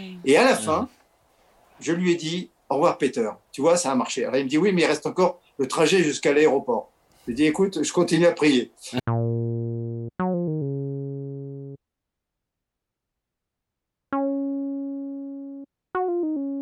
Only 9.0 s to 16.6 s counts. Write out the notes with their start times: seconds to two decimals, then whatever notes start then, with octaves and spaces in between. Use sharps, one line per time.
9.07 A#2
10.19 F#3
10.34 F3
10.47 D#3
10.61 C#3
14.12 C#4
15.95 F#4
16.08 F4
16.23 D#4
16.36 C#4